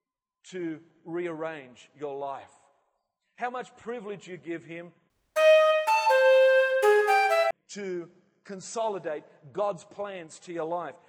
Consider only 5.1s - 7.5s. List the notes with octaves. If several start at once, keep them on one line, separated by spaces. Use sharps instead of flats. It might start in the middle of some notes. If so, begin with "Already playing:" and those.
D#5
A5
C5
G#4
G5
E5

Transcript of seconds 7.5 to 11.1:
to consolidate God's plans to your life.